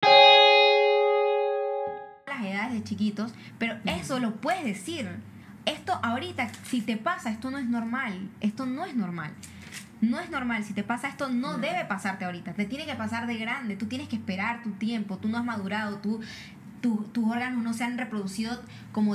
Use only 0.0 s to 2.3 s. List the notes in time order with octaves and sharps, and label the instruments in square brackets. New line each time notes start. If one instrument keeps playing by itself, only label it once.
[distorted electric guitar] G#4 [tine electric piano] C#5 G5 G#5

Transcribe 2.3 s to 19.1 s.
las edades de chiquitos, pero eso lo puedes decir. Esto ahorita, si te pasa, esto no es normal. Esto no es normal. No es normal, si te pasa esto no debe pasarte ahorita, te tiene que pasar de grande, tú tienes que esperar tu tiempo, tú no has madurado, tú tu- tus órganos no se han reproducido como